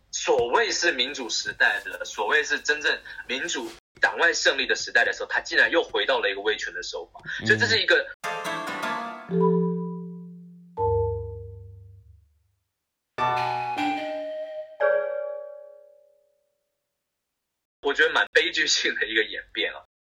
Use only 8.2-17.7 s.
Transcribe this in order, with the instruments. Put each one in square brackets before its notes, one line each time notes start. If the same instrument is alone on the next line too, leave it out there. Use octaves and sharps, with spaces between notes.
[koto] G#4 A4 C5 D5 D#5 F5
D4 E4 C5 C#5
G3 B3 C4 D4 F#4
A#3 B3 E4 F4 C#5 A5
[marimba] F3 G4 A4
B5
D2 G2 A#4 A5
[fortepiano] B2 A5 D6
[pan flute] G#5
[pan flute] D4 [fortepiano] G5
[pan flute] D#5
[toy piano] G#4 B4 C#5 D5 G#5